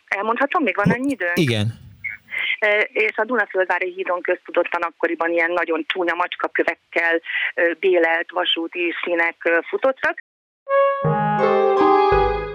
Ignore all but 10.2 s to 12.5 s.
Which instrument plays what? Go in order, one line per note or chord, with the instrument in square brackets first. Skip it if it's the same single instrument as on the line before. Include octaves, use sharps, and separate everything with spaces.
[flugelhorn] C#5
[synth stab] D#3 [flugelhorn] G#3
[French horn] G4 [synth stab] A4 C#6 [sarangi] C5
[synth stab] D#4 G5 C6 [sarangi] G#4 [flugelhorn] G#5
[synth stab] G#1 B4 D#7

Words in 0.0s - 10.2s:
Elmondhatom, még van annyi idő? Igen és a Dunaföldvári hídon köztudottan akkoriban ilyen nagyon csúnya macskakövekkel bélelt vasúti színek futottak.